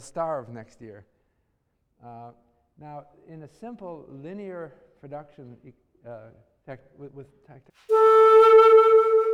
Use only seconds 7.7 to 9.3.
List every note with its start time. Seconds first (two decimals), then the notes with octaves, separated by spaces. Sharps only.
7.91 A4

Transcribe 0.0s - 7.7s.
starve next year. Uh, now, in a simple linear production uh, tech, with, with